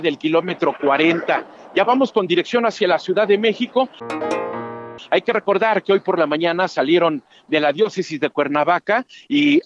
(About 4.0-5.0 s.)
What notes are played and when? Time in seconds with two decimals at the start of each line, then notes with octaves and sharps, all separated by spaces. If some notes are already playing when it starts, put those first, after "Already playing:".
Already playing: A#2 A#3
4.10 D#3
4.21 A#3 D#4 G#4
4.31 F3
4.53 A#2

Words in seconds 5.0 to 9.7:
Hay que recordar que hoy por la mañana salieron de la diócesis de Cuernavaca y